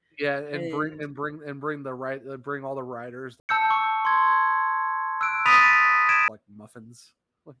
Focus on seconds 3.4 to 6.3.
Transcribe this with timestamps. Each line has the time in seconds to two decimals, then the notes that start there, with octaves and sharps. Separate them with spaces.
3.49 A5 E6 G6 C#7
3.70 C#6
4.05 C6 G#6
5.21 E6 F#6 D7
5.45 B5 D#6 A6 B6 D#7 F7
6.09 G#6 D7 E7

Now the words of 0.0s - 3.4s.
yeah, and bring and- and bring and bring the right uh, bring all the writers